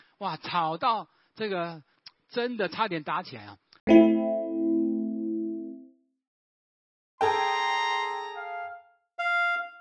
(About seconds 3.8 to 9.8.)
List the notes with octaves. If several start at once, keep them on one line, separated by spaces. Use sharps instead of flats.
A3 C4 E4
G#4 A4 G5 A#5 C6
F5
F5